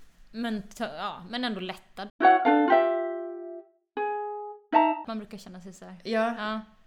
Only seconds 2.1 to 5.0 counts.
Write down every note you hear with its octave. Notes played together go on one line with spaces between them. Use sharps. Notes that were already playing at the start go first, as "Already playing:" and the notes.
E4 F#4 C#5 F#5
D4 A4 F5
F4 G4 E5
G#4
D#4 E5 A5 A#5